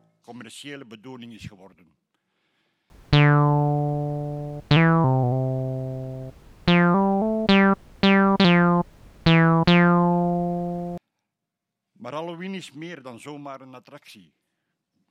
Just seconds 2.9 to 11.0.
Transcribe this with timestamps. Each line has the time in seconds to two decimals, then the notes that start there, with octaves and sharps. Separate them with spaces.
3.13 D3
4.71 D3
4.76 E3
5.04 C3
5.23 B2
5.32 C3
6.68 F3
6.94 G3
7.22 A3
7.49 G3
8.03 G3
8.40 G3
8.44 F3
9.26 E3
9.67 F3